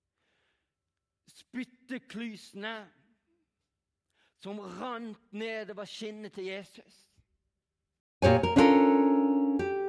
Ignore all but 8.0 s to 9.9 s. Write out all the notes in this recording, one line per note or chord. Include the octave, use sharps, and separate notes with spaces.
A#2 G4 C#5 G#5
A#4
C#4 D4 F4 G4 A4 A#4
G4